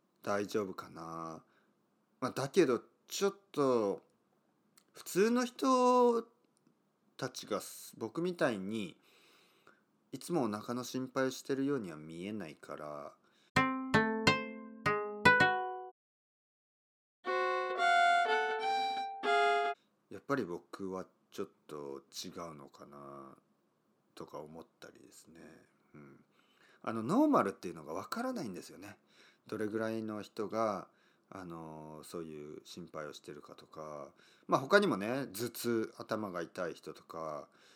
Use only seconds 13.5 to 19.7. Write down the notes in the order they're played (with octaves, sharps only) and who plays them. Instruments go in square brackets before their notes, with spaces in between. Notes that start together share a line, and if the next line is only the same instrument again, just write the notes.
[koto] C4
A3
C5
G#3
B4
F#4
[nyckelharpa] F#4 C5
F5 F#5
A4 F#5
G5
G#4 F5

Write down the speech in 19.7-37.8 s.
やっぱり僕はちょっと違うのかなとか思ったりですね。うん、あのノーマルっていうのがわからないんですよね。どれぐらいの人があのそういう心配をしてるかとかまあ他にもね頭痛頭が痛い人とか